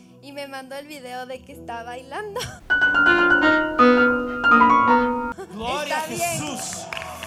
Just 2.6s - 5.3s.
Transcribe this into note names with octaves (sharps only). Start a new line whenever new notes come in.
F#6
F#6
F6
F4 F#6
F6
F#6
D#4 F6
B3 D#6
F6
F6
A#3 D#6
B5
C#6
B3 A#5